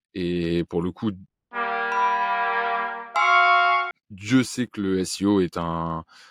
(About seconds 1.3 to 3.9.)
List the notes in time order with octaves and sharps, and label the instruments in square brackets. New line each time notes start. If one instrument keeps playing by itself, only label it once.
[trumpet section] G3 A#3
[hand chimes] B5
[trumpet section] F#4 C#6 [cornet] F5 [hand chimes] G#5 C6 E6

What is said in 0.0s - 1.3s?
et pour le coup,